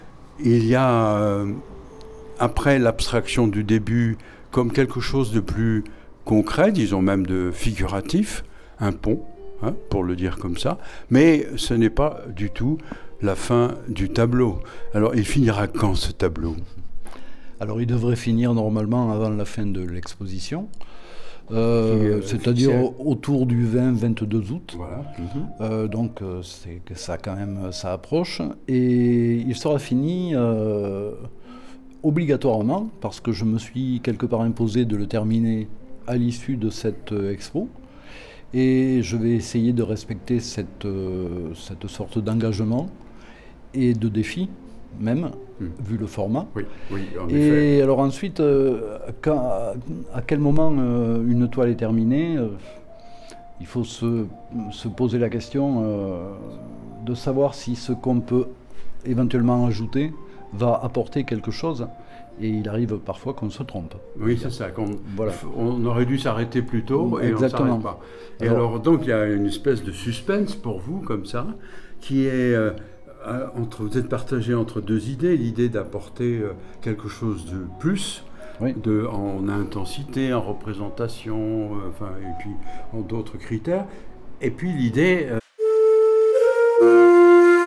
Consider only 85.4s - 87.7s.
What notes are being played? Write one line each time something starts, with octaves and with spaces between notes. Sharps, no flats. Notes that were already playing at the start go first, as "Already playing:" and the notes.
A4
C5
A#4
F4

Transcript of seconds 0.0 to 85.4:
il y a, après l'abstraction du début, comme quelque chose de plus concret, disons même de figuratif, un pont Hein, pour le dire comme ça, mais ce n'est pas du tout la fin du tableau. Alors il finira quand ce tableau? Alors il devrait finir normalement avant la fin de l'exposition. Euh, c'est-à-dire autour du 20-22 août. Voilà. Euh, donc euh, c'est que ça quand même ça approche et il sera fini obligatoirement parce que je me suis quelque part imposé de le terminer à l'issue de cette expo. Et je vais essayer de respecter cette, euh, cette sorte d'engagement et de défi même, hmm. vu le format. Oui, oui, en et alors ensuite, euh, à quel moment euh, une toile est terminée Il faut se, se, poser la question de savoir si ce qu'on peut éventuellement ajouter va apporter quelque chose et il arrive parfois qu'on se trompe. Oui, c'est ça. On aurait dû s'arrêter plus tôt et Exactement. on pas. Et alors, donc, il y a une espèce de suspense pour vous, comme ça, qui est... Euh, euh, entre, vous êtes partagé entre deux idées, l'idée d'apporter euh, quelque chose de plus, de, en intensité, en représentation, enfin, et puis en d'autres critères, et puis l'idée